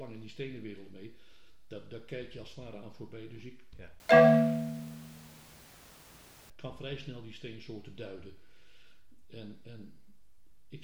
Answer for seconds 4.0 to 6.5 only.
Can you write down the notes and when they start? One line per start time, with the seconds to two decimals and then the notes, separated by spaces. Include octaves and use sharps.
4.09 D#3 A#3 B4 E5